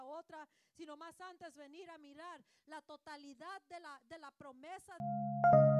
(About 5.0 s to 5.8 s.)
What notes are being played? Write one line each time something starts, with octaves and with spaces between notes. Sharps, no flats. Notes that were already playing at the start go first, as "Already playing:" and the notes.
Already playing: C#3 G#3 F5
F5
C#3 G#3 D#5